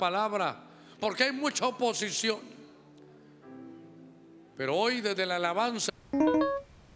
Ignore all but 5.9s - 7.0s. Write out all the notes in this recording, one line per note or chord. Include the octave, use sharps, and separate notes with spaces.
C#4
D#4
B4
D#4
C#5